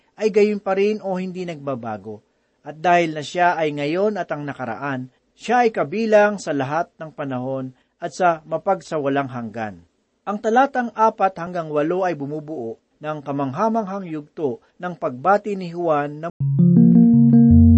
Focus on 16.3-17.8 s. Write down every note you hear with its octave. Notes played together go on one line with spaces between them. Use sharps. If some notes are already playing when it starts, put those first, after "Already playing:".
C#3
F3
A#3
A#3
C#3
A#3
F2